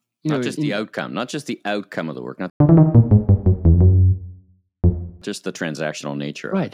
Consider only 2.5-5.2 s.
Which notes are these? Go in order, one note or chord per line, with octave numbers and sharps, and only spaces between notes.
D3
E3
D#3
A#2
G#2
G2
F#2
E2
F2
F#2
F2